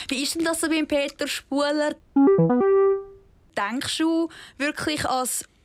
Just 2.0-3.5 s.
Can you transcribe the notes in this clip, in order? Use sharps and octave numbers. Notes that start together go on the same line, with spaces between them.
C#4
G4
E3
B3
G4